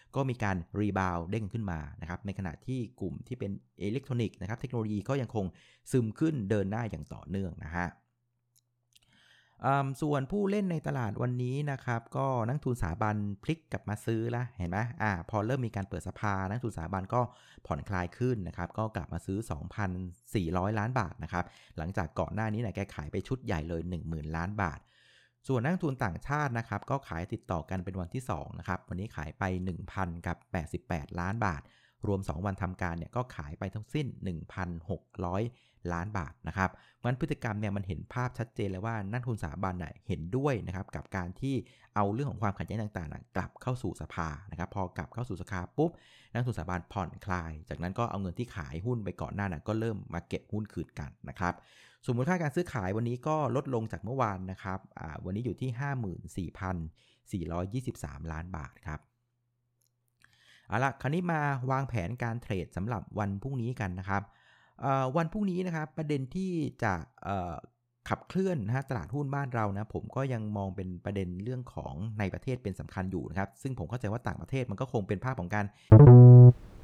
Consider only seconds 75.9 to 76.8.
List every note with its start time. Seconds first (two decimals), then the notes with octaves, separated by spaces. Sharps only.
75.92 A2
75.99 D3
76.07 B2